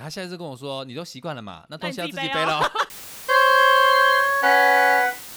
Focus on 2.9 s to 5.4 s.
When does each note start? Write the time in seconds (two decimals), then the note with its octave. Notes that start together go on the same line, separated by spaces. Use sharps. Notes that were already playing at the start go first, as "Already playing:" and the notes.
3.29 C5 C#5
4.43 C#4 B4 F#5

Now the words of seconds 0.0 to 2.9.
他下一次跟我说，你都习惯了嘛，那东西要自自己背了。